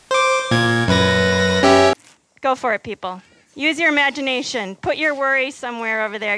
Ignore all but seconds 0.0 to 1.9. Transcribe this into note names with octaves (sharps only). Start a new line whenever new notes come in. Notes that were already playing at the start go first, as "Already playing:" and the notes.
C5 D6
A#2 G#6
F#2 B4 A#6
C#4 G4 E5